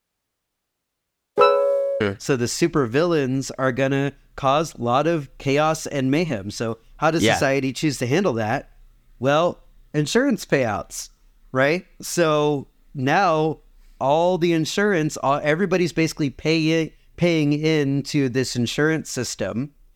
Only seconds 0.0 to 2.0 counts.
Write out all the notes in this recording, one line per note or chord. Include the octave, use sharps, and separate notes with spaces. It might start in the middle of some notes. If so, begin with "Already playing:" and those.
G#4 B4 C#5 E6